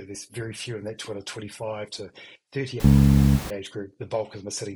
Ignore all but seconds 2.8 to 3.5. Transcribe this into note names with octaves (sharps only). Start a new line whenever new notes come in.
C#2